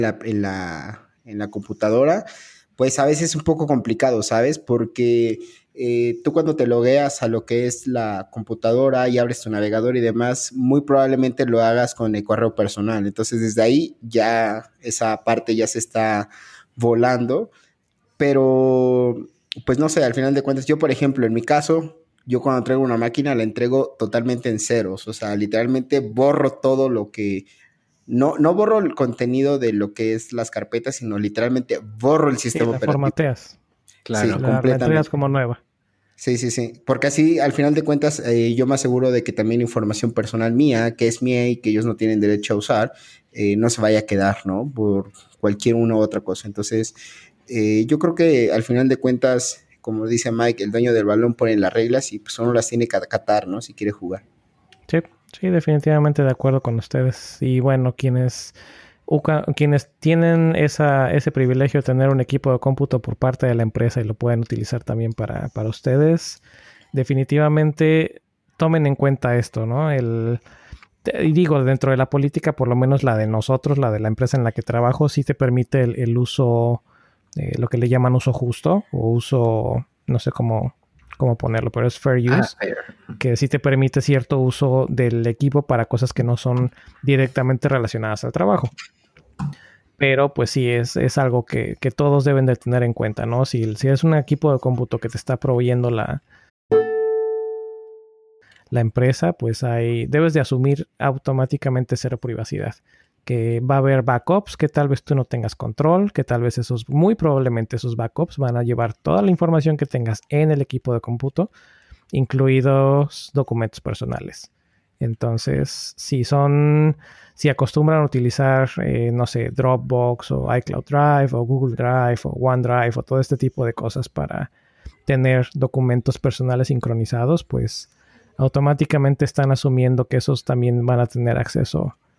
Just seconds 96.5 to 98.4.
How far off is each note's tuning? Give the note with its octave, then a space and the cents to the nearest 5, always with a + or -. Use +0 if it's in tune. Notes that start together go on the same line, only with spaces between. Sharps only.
A4 +0 F#5 +0